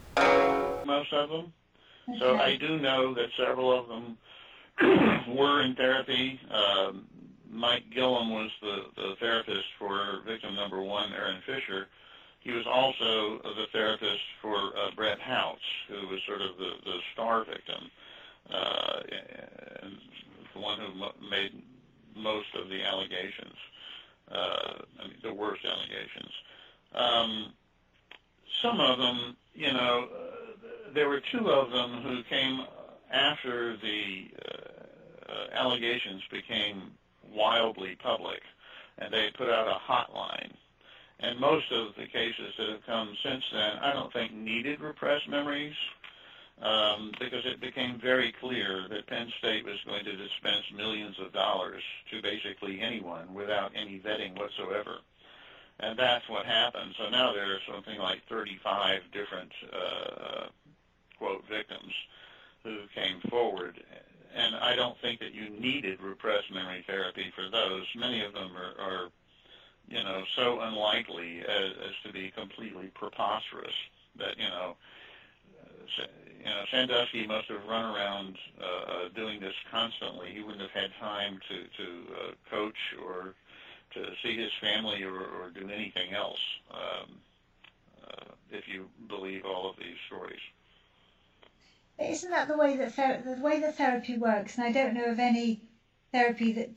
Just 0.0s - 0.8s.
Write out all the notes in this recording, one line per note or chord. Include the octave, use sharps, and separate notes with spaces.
C#3 E3 F#3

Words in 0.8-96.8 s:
most of them. Okay. So I do know that several of them were in therapy. Um, Mike Gillum was the, the therapist for victim number one, Aaron Fisher. He was also the therapist for uh, Brett Houtz, who was sort of the, the star victim, uh, and the one who mo- made most of the allegations, uh, I mean, the worst allegations. Um, some of them, you know, uh, there were two of them who came after the uh, uh, allegations became wildly public, and they put out a hotline. And most of the cases that have come since then, I don't think needed repressed memories um, because it became very clear that Penn State was going to dispense millions of dollars to basically anyone without any vetting whatsoever. And that's what happened. So now there are something like 35 different, uh, quote, victims who came forward and I don't think that you needed repressed memory therapy for those. Many of them are, are you know, so unlikely as, as to be completely preposterous that you know, you know, Sandusky must have run around uh, uh, doing this constantly. He wouldn't have had time to to uh, coach or to see his family or, or do anything else. Um, uh, if you believe all of these stories But isn't that the way that ther- the way that therapy works? And I don't know of any therapy that